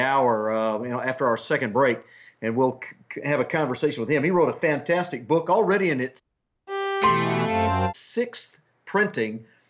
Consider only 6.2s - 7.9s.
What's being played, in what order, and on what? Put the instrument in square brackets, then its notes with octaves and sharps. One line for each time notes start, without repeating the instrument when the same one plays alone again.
[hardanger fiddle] G4
[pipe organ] B2 E3 [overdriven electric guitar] A3 [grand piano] C6
[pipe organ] F#2 C4 [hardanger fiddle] F5 A5